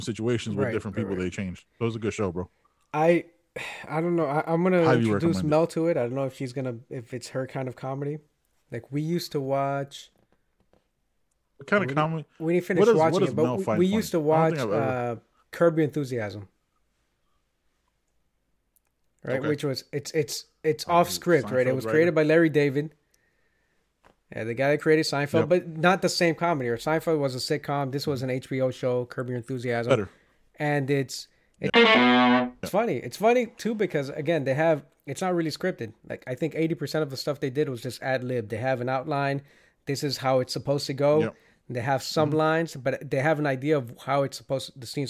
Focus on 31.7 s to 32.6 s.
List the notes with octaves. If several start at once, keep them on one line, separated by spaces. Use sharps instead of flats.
A#3
A3
B2